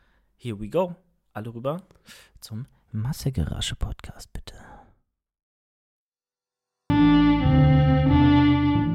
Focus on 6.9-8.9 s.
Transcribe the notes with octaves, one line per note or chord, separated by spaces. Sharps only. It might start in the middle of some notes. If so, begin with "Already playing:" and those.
Already playing: A1 A2 E3 D4
E1 D2 D3 C4
E1 E2 C3 D4
A2 E3